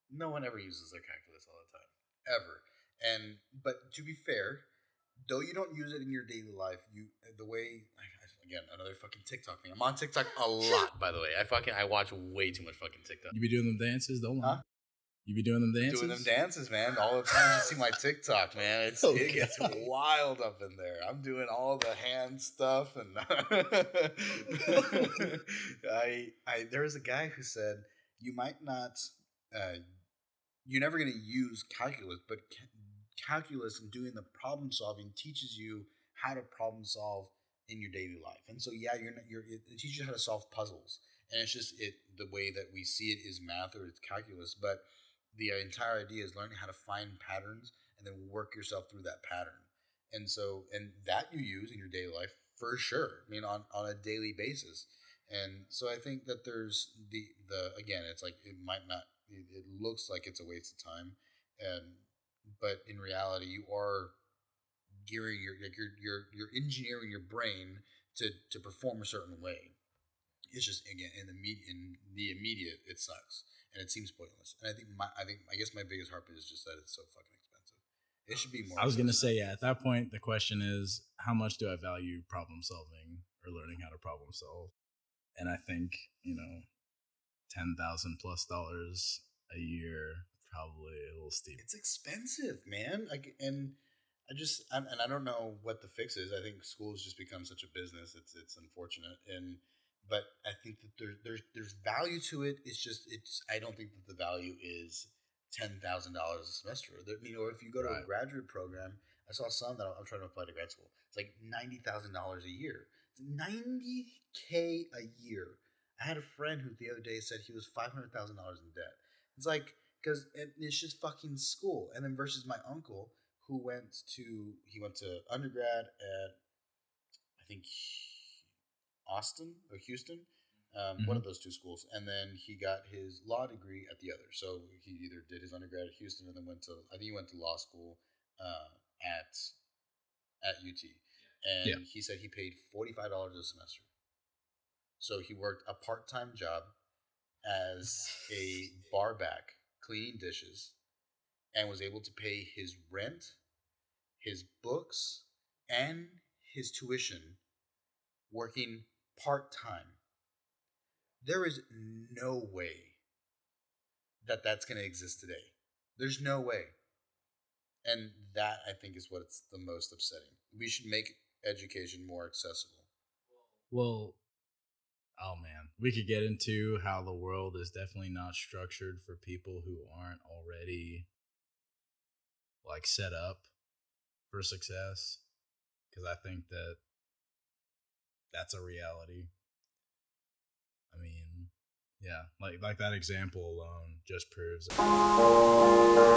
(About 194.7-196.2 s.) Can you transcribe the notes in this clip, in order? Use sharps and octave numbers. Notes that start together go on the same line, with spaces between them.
G#3 F4
A#2
G#3 F4
A#2